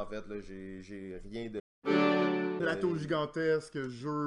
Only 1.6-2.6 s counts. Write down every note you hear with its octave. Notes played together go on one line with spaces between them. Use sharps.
D3 F#3 A3 D4 G4 A4